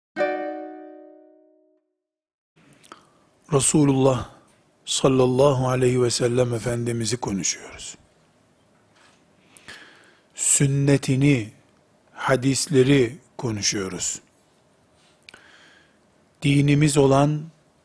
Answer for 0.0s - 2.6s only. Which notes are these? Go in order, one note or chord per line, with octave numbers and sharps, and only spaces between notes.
D#4 F#4 D5